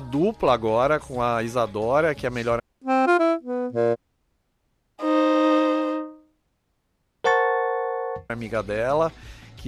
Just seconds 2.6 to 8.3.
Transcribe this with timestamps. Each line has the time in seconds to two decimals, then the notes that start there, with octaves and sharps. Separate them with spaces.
2.84 C4
3.07 F4
3.19 E4
3.43 B3
3.73 A#2
5.01 D#4 C5
7.24 A#4 C5 F#5 A5 C#6 A6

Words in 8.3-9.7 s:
amiga dela, que